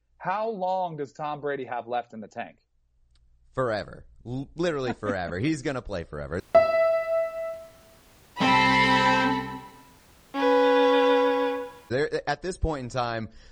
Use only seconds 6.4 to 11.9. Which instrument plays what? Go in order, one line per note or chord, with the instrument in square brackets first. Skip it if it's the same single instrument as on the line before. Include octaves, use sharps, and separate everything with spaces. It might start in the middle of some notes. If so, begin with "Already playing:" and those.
[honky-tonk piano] E5
[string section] C2 A4 B5 [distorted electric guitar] C4
[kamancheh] C#4 B4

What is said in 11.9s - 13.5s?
There, at this point in time,